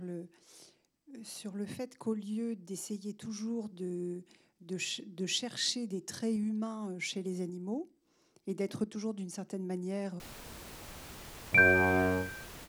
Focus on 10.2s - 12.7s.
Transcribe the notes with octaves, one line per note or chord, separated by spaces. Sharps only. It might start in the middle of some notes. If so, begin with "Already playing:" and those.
F#2 G6 D7